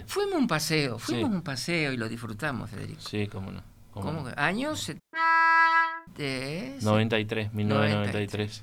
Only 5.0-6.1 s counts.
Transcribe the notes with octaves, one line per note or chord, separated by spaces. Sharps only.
E4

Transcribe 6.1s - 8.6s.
eh, 93, 1993.